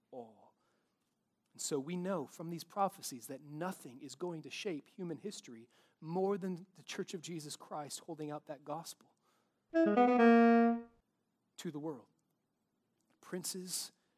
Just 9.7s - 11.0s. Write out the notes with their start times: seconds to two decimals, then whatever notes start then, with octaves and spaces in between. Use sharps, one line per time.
9.75 E4
9.86 G#3
9.97 B3
10.07 B3
10.18 A#3